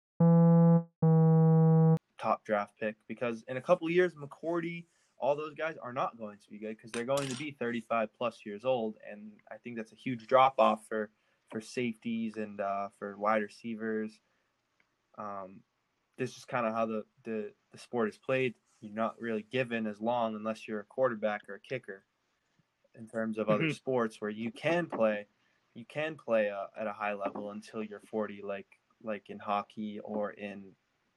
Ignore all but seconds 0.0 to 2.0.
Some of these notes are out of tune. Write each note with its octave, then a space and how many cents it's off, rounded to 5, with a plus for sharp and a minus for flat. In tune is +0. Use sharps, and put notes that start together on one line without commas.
E3 +30
E3 -40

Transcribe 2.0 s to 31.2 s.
top draft pick. Because in a couple years, McCourty, all those guys are not going to be good because they're going to be 35 plus years old, and I think that's a huge drop off for for safeties and uh, for wide receivers. Um, this is kind of how the, the the sport is played. You're not really given as long unless you're a quarterback or a kicker. In terms of other mm-hmm. sports where you can play you can play uh, at a high level until you're 40, like like in hockey or in